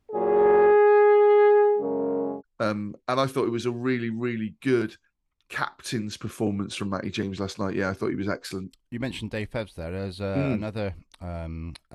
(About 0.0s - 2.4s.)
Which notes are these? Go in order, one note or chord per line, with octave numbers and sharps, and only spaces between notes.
A#2 F#3 G#4
F#2 C#3 G#3 A#4